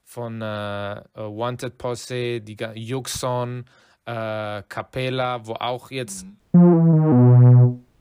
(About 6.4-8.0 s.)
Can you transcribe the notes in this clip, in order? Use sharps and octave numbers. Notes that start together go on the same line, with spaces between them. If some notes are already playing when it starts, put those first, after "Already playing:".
F3
E3
D#3
B2